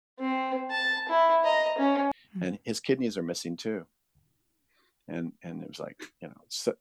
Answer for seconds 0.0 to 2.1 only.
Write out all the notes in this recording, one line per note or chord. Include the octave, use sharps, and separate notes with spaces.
C4
A5
E4
D#5 A#5
C#4